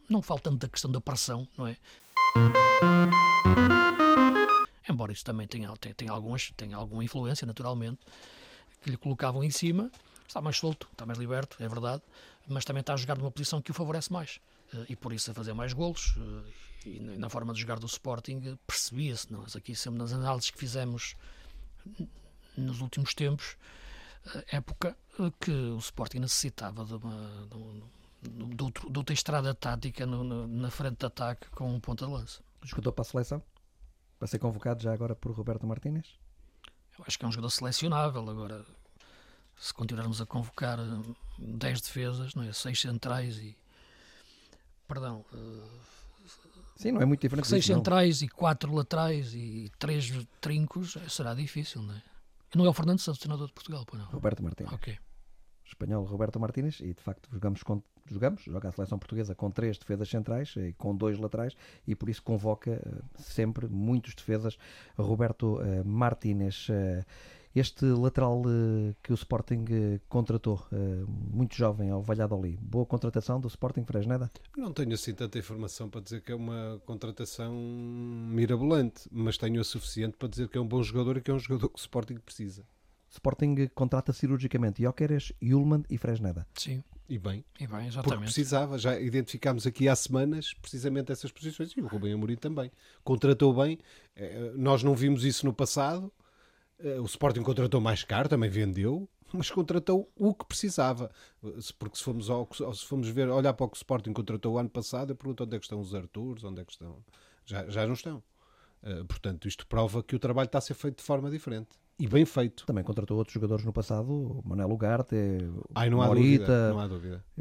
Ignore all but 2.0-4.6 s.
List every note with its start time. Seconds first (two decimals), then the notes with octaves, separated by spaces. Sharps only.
2.17 C6
2.35 A#2
2.55 C5
2.82 F3
3.12 C6
3.45 F#2
3.57 B3
3.70 F4
3.99 D#4
4.17 C4
4.35 G#4
4.49 D#6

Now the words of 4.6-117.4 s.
Embora isso também tenha, tem, tem, algumas, tem alguma influência, naturalmente, que lhe colocavam em cima. Está mais solto, está mais liberto, é verdade, mas também está a jogar numa posição que o favorece mais. Eh, E por isso a fazer mais golos. eh, E na forma de jogar do Sporting eh, percebia-se, nós aqui sempre nas análises que fizemos nos últimos tempos, época que o Sporting necessitava de uma, de um- de outro- de outra estrada tática no- no- na frente de ataque com um ponta de lança. Jogador para a seleção? Para ser convocado já agora por Roberto Martínez? Eu acho que é um jogador selecionável. Agora, se continuarmos a convocar 10 defesas, não é? 6 centrais e. Perdão, eh, Sim, não é muito diferente 6 disso, não. centrais e 4 laterais e 3 trincos, eh, será difícil, não é? E não é o Fernando Santos, treinador de Portugal, pois não? Roberto Martínez. Ok. Espanhol Roberto Martínez, e de facto jogamos, com, jogamos joga a seleção portuguesa com três defesas centrais e com dois laterais, e por isso convoca sempre muitos defesas Roberto Martínez. Este lateral que o Sporting contratou, muito jovem, ao Valladolid, boa contratação do Sporting Fresneda? Não tenho assim tanta informação para dizer que é uma contratação mirabolante, mas tenho a suficiente para dizer que é um bom jogador e que é um jogador que o Sporting precisa. Sporting contrata cirurgicamente Jóqueres, Yulman e Fresneda. Sim. E bem, e bem exatamente. porque precisava, já identificámos aqui há semanas precisamente essas posições e o Rubem Amorim também. Contratou bem, nós não vimos isso no passado, o Sporting contratou mais caro, também vendeu, mas contratou o que precisava. Porque se fomos, ao, se fomos ver, olhar para o que o Sporting contratou o ano passado, eu pergunto onde é que estão os Arturs, onde é que estão. Já, já não estão. portanto, isto prova que o trabalho está a ser feito de forma diferente e bem feito. Também contratou outros jogadores no passado, Manel Ugarte, Ai, não há Morita. Dúvida, não há dúvida.